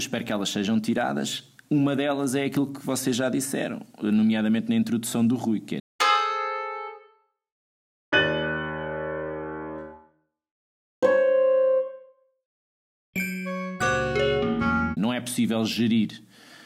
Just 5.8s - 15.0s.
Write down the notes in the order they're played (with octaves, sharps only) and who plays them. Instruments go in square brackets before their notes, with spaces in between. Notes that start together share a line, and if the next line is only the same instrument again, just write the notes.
[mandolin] G#4 A4 C5 D#6
[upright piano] D#2 D5 F#6 A6 D#7 F#7
[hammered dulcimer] C5 C#5
[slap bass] F#3 [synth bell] G6 C#7 D7
[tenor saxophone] C#5
[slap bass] C#2 G2 A#2 [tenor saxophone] F#4 [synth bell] C5 D6 F#6
[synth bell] G#4 C#5
[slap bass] A1 [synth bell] A#3
[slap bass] A1 E2 F#3 [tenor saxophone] C#4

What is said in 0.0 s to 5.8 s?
espero que elas sejam tiradas. Uma delas é aquilo que vocês já disseram, nomeadamente na introdução do Rui, que é,